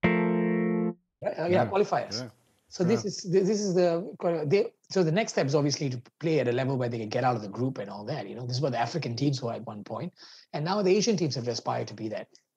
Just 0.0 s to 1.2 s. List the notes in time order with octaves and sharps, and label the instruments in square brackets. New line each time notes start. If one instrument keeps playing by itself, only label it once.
[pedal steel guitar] F3 A3 A#4